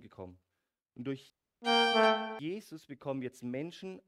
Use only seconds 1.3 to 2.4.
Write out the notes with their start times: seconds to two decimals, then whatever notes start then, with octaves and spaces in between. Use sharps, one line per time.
1.64 A#3 G5
1.94 A3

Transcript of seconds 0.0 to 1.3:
gekommen. Und durch